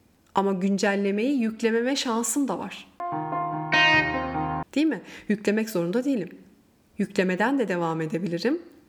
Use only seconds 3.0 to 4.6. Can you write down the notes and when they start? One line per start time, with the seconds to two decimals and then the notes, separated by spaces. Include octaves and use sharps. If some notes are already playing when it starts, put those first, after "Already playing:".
Already playing: F4
3.12 D#3
3.32 F4
3.52 D#3
3.73 D#4 F4
3.94 D#2
4.13 C4
4.34 D#3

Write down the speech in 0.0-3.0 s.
Ama güncellemeyi yüklememe şansım da var.